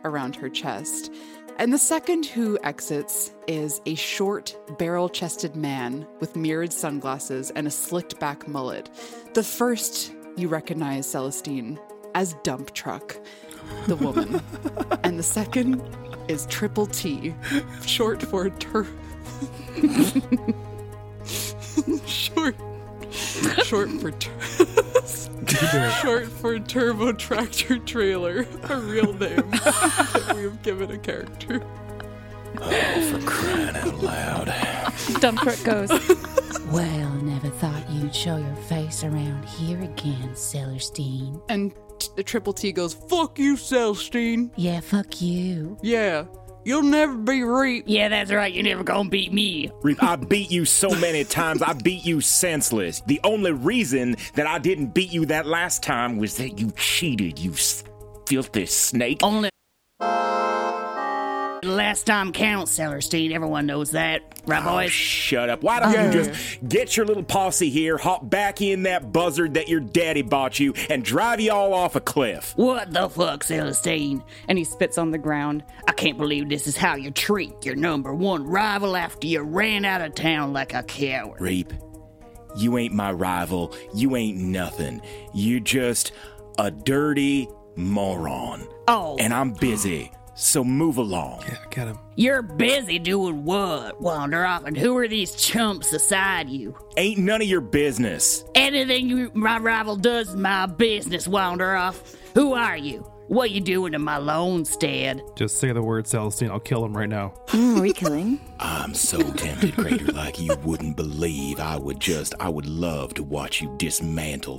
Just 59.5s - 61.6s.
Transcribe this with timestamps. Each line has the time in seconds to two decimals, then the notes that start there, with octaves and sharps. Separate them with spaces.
60.01 G#3 A#3 F4 A4 C5 C6
60.96 C#4 G4 D#5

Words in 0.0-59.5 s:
around her chest. And the second who exits is a short, barrel chested man with mirrored sunglasses and a slicked back mullet. The first you recognize Celestine as Dump Truck, the woman. and the second is Triple T, short for tur. short. Short for tur- short for turbo tractor trailer, a real name that we have given a character. Oh, for crying out loud. Dump truck goes, Well, never thought you'd show your face around here again, Celestine. And t- Triple T goes, "Fuck you, Celestine. Yeah, fuck you. Yeah, you'll never be Reap." Yeah, that's right. You're never gonna beat me. Reap, I beat you so many times, I beat you senseless. The only reason that I didn't beat you that last time was that you cheated, you s- filthy snake. Only